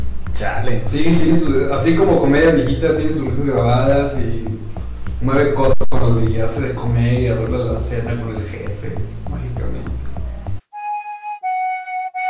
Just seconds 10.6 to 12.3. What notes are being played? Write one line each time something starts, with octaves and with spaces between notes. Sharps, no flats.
G#5
F#5
F#5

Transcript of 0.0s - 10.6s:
Chale. Sí, tiene su- así como comedia viejita, tiene sus risas grabadas y mueve cosas cuando y hace de comer y arregla la cena con el jefe, mágicamente.